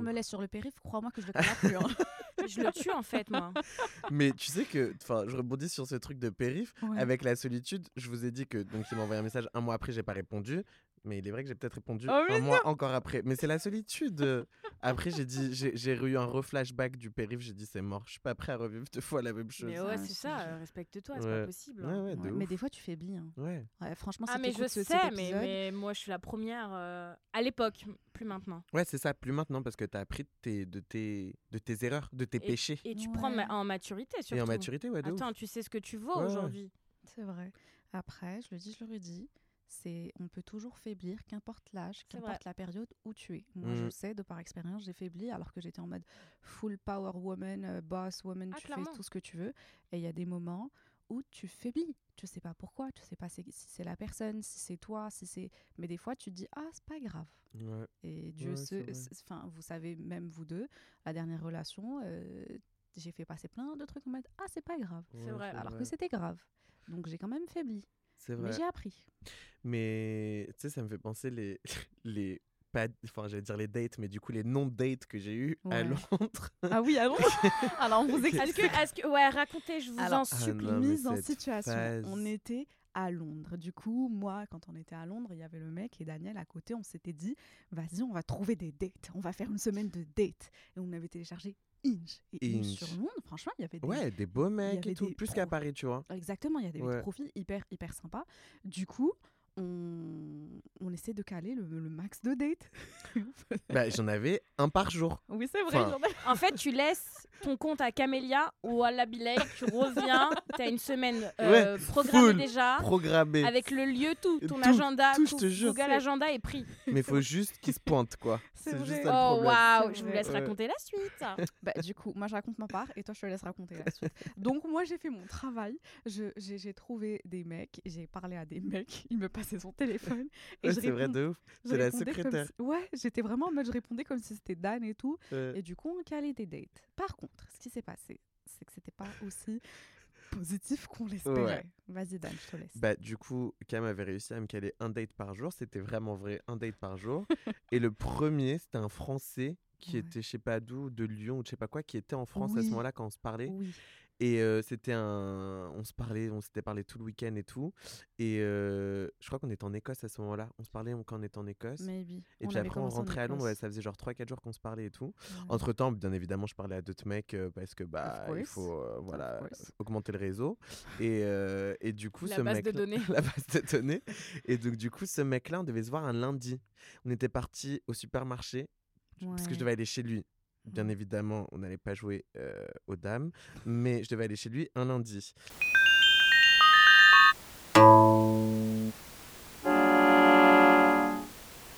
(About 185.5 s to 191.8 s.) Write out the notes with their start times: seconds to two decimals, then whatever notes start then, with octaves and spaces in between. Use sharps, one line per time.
185.62 D#7
185.75 G6
185.86 F7
186.02 G7
186.20 G6
186.32 A#6
186.43 F7
186.61 D#6
186.73 A6
186.87 G6
186.99 A6
187.13 C#6
187.75 A2
189.65 F#3 G3 A#3 D4 F4 G#4